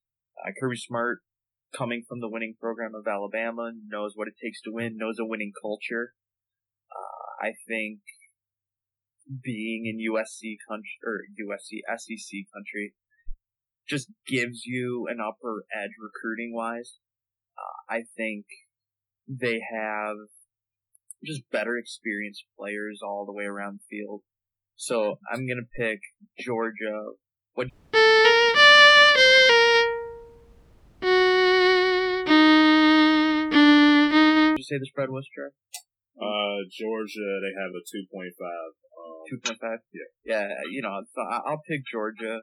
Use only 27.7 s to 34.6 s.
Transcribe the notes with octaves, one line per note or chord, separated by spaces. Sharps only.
A4
A#4
D5
C5
A#4
F#4
D#4
D4
D#4